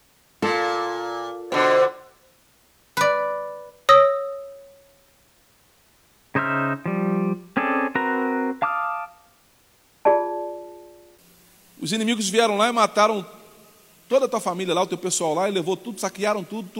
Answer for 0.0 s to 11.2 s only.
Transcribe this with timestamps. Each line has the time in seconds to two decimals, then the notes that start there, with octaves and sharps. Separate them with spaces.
0.42 A#2 F4 A4
1.52 B2 D3 C5
2.97 B4 D5
3.89 C#5 D#6 E6 A#6
6.35 C#3 D#4 C5 E5 F6
6.86 F3 G3
7.57 C4 C#4 G#4 A4 D5
7.95 C4 F#4 A#4 B4 A#5
8.62 F5 A5 D6 D#6 F6
10.05 F4 G#4 D5 A5